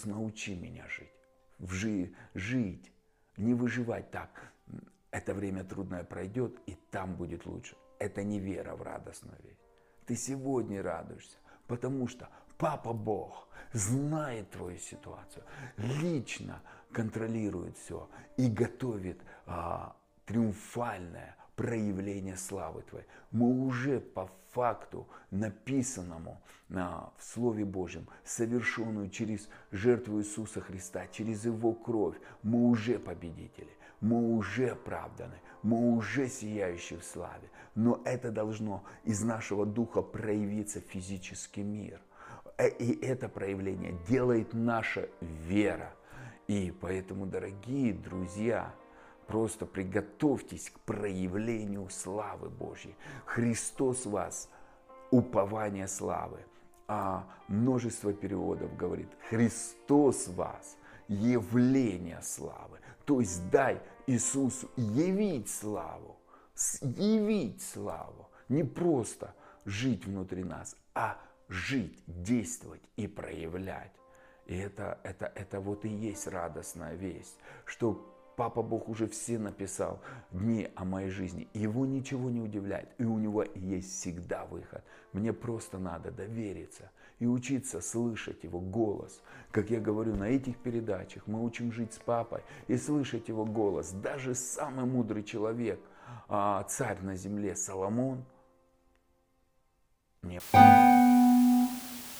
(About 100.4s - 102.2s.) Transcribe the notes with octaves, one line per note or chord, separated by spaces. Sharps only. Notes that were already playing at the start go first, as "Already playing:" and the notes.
B3 F#5 G5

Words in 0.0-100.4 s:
научи меня жить, в жи, жить, не выживать так. Это время трудное пройдет, и там будет лучше. Это не вера в радостную весть. Ты сегодня радуешься, потому что Папа Бог знает твою ситуацию, лично контролирует все и готовит а, триумфальное проявление славы Твоей. Мы уже по факту написанному а, в Слове Божьем, совершенную через жертву Иисуса Христа, через Его кровь, мы уже победители, мы уже оправданы, мы уже сияющие в славе. Но это должно из нашего духа проявиться в физический мир– и это проявление делает наша вера. И поэтому, дорогие друзья, просто приготовьтесь к проявлению славы Божьей. Христос вас, упование славы. А множество переводов говорит, Христос вас, явление славы. То есть дай Иисусу явить славу, явить славу. Не просто жить внутри нас, а жить, действовать и проявлять. И это, это, это вот и есть радостная весть, что Папа Бог уже все написал дни о моей жизни. Его ничего не удивляет. И у него есть всегда выход. Мне просто надо довериться и учиться слышать его голос. Как я говорю на этих передачах, мы учим жить с папой и слышать его голос. Даже самый мудрый человек, а, царь на земле Соломон, не